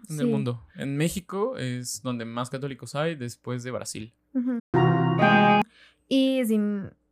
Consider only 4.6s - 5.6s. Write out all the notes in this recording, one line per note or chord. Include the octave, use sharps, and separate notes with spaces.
C3 E3 F4 F#4 A#5
G#3 D#5 G5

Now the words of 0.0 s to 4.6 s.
En el mundo. En México es donde más católicos hay después de Brasil.